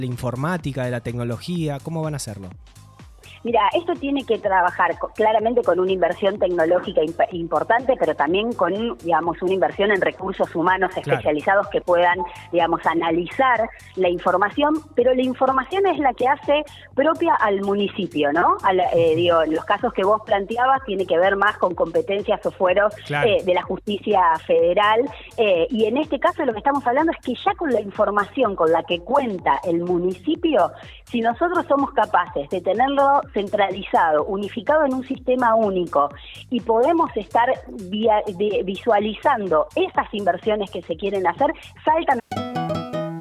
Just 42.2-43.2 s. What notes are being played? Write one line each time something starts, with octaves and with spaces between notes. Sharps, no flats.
F#5
B3 E5
E3 F#5
D#5
B3 E5
E3 D#5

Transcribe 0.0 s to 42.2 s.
la informática, de la tecnología, ¿cómo van a hacerlo? Mira, esto tiene que trabajar claramente con una inversión tecnológica importante, pero también con, digamos, una inversión en recursos humanos especializados que puedan, digamos, analizar la información, pero la información es la que hace propia al municipio, ¿no? Eh, digo, en los casos que vos planteabas tiene que ver más con competencias o fueros eh, de la justicia federal, eh, y en este caso lo que estamos hablando es que ya con la información con la que cuenta el municipio, si nosotros somos capaces de tenerlo centralizado, unificado en un sistema único y podemos estar visualizando esas inversiones que se quieren hacer, saltan